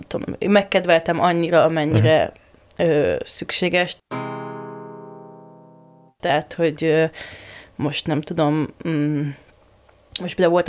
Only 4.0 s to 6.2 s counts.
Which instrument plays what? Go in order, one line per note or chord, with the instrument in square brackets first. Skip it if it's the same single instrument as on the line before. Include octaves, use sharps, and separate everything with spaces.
[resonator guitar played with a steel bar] C3 E3 G#3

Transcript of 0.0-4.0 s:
tudom, megkedveltem annyira, amennyire uh-huh. szükséges,